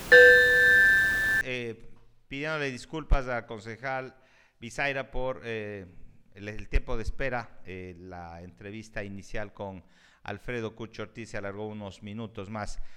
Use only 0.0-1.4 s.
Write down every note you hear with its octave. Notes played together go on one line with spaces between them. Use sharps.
B4 G6 A6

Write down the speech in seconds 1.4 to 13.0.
Eh, pidiéndole disculpas al concejal Bizaira por eh, el, tiempo de espera. Eh, la entrevista inicial con Alfredo Cucho Ortiz se alargó unos minutos más